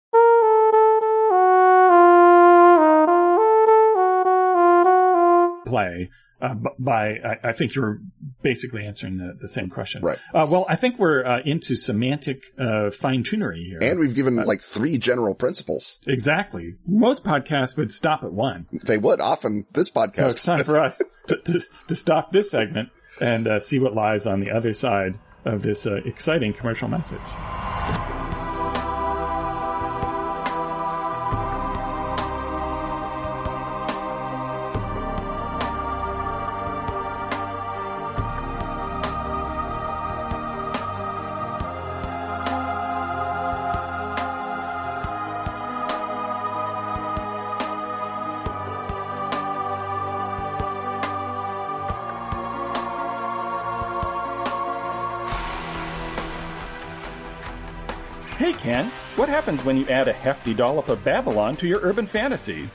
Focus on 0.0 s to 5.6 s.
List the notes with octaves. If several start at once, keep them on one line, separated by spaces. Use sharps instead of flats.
A#4
A4
A4
A4
F#4
F4
D#4
F4
A4
A4
F#4
F#4
F4
F#4
F4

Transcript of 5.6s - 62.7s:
play? Uh, by, I, I, think you're basically answering the, the same question. Right. Uh, well, I think we're uh, into semantic uh, fine tunery here. And we've given like three general principles. Exactly. Most podcasts would stop at one. They would. Often this podcast. So it's time for us to, to, to, stop this segment and uh, see what lies on the other side of this uh, exciting commercial message. What happens when you add a hefty dollop of Babylon to your urban fantasy?